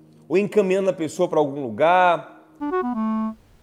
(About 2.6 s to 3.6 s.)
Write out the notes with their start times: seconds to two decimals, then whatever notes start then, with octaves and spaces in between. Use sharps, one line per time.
2.61 D4
2.72 F#4
2.83 B3
2.94 A3